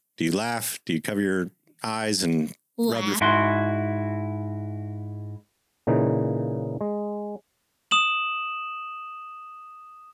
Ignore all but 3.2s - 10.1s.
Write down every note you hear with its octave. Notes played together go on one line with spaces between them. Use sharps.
G#2 E4 F#4 C6
A#2 C#3 E3 D#4
G#3
D#6 E7 F#7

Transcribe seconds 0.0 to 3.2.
Do you laugh? Do you cover your eyes and rub your Laugh.